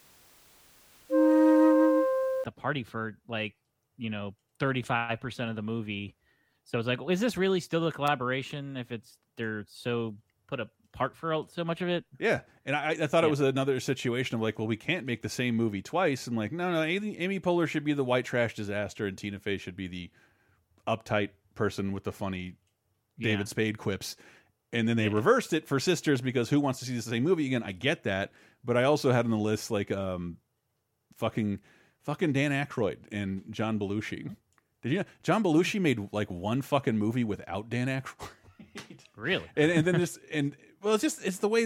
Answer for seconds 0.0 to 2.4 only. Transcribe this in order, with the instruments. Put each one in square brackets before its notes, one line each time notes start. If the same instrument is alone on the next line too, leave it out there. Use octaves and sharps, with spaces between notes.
[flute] D#4 [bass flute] C5